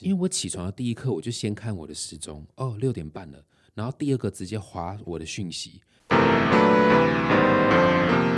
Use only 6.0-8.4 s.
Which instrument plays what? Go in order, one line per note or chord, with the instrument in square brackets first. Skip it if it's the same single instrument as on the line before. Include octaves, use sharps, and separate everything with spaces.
[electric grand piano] G1 F2 C3 E3 A3 [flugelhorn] A#4
[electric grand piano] A#2 F#3 A3 D4 [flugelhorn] B4
[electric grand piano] D2 C3 E3
[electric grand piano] A1 G#2 D#3 G3 B3 [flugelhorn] C5
[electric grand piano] G1 F2 D3 F3
C3 F3 A#3